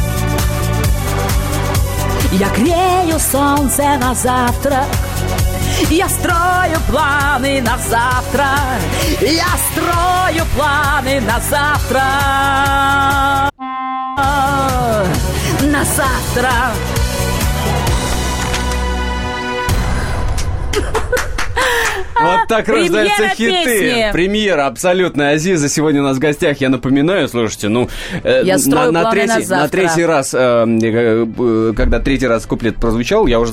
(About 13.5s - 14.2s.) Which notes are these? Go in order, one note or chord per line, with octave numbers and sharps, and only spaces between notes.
C4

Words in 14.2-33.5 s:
На завтра Вот так рождаются хиты. Премьера абсолютно. Азиза сегодня у нас в гостях. Я напоминаю, слушайте, ну... э, Я на, на, планы на третий, на завтра. третий раз, э, э, когда третий раз куплет прозвучал, я уже